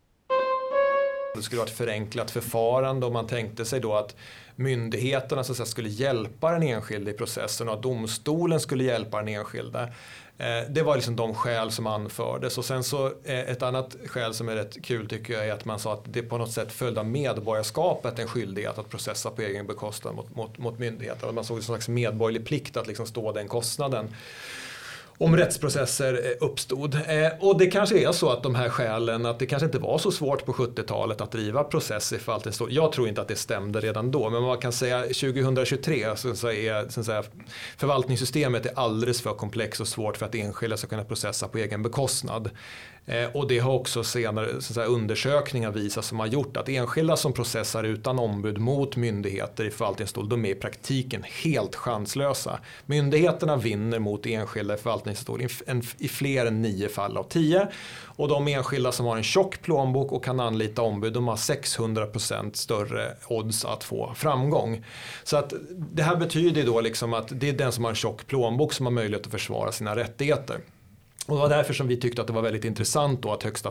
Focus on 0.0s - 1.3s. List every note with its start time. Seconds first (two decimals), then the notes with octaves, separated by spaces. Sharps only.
0.31 C5
0.72 C#5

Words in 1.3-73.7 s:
Det skulle vara ett förenklat förfarande och man tänkte sig då att myndigheterna så att säga, skulle hjälpa den enskilde i processen och att domstolen skulle hjälpa den enskilde. Eh, det var liksom de skäl som anfördes och sen så eh, ett annat skäl som är rätt kul tycker jag är att man sa att det på något sätt följde av medborgarskapet en skyldighet att processa på egen bekostnad mot, mot, mot myndigheter. Man såg det som en slags medborgerlig plikt att liksom stå den kostnaden om rättsprocesser eh, uppstod. Eh, och det kanske är så att de här skälen, att det kanske inte var så svårt på 70-talet att driva process i förvaltningsdomstol. Jag tror inte att det stämde redan då, men man kan säga 2023 så är så säga, förvaltningssystemet är alldeles för komplext och svårt för att enskilda ska kunna processa på egen bekostnad. Eh, och det har också senare så säga, undersökningar visat som har gjort att enskilda som processar utan ombud mot myndigheter i förvaltningsdomstol, de är i praktiken helt chanslösa. Myndigheterna vinner mot enskilda i förvaltningsdomstol i, i fler än nio fall av tio. Och de enskilda som har en tjock plånbok och kan anlita ombud, de har 600% större odds att få framgång. Så att det här betyder då liksom att det är den som har en tjock plånbok som har möjlighet att försvara sina rättigheter. Och det var därför som vi tyckte att det var väldigt intressant då att Högsta